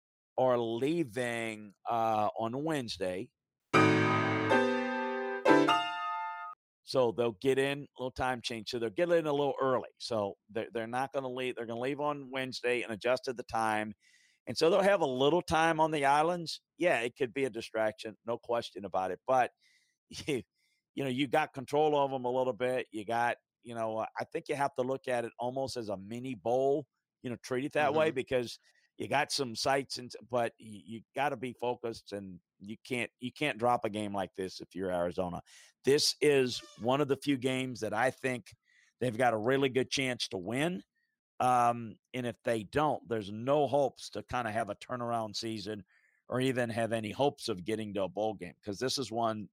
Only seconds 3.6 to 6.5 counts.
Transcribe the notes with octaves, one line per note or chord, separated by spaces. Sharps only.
G#1 A2 D#3 F#4 D#6 D7
B3 G4 C5 A5
D3 E4 G4 A4 B4 C5
F5 A5 D#6 F7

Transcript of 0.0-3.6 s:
are leaving uh, on Wednesday.